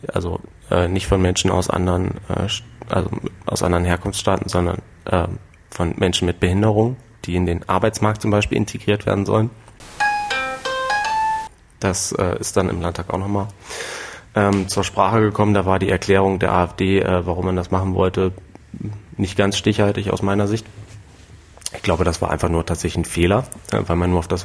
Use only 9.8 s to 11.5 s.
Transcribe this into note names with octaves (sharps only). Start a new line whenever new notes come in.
G#5
C4
C5
G#5
A5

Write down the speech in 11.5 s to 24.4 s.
Das äh, ist dann im Landtag auch nochmal ähm, zur Sprache gekommen. Da war die Erklärung der AfD, äh, warum man das machen wollte, nicht ganz stichhaltig aus meiner Sicht. Ich glaube, das war einfach nur tatsächlich ein Fehler, äh, weil man nur auf das